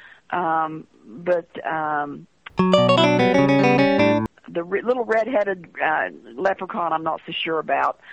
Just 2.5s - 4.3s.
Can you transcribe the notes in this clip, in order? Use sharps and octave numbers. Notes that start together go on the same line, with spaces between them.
F#3
B2 D5
C#5
F#3 E4
D4
G3 B3
C#3 C#4
C#4
G3 B3
G3 C#4
A2 D4